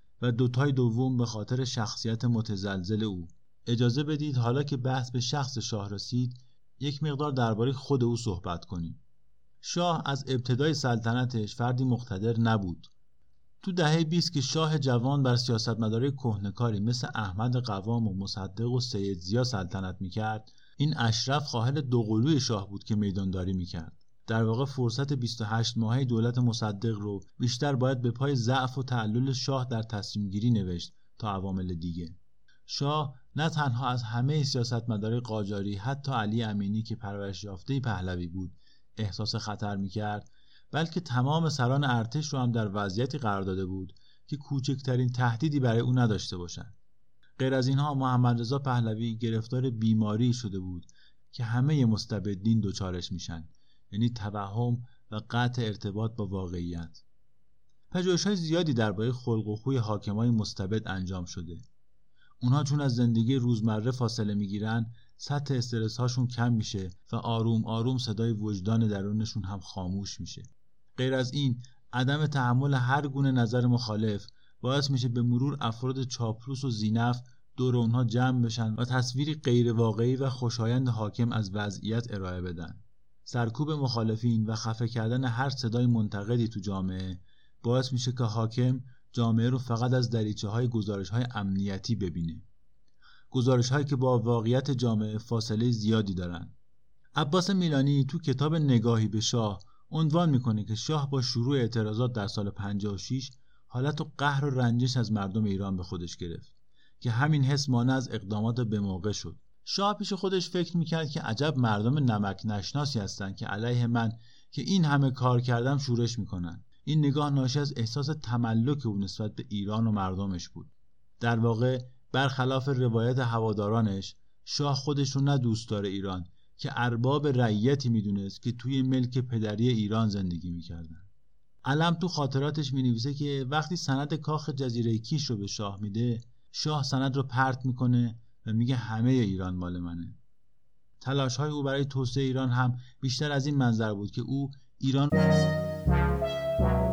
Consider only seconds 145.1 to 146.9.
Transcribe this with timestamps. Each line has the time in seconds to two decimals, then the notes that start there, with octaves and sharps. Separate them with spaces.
145.11 F#2 D#3 F#3 D#5
145.30 D#5
145.85 C#2 C#3 F3
146.22 E5
146.58 C#2 B2 F#3